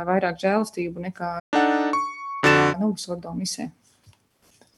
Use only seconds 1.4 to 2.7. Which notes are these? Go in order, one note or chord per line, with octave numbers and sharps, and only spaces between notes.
D4 D#4 A4 F#5
C#6
F2 D3 F#4 A6 E7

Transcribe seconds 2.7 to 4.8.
Novus Ordo misē.